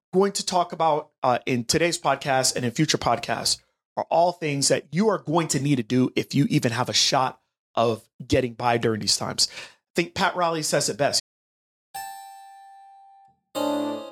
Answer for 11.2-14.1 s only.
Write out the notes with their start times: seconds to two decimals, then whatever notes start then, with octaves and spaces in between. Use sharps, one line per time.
11.95 G5 A5
13.55 A2 C#4 D4 C5 D#5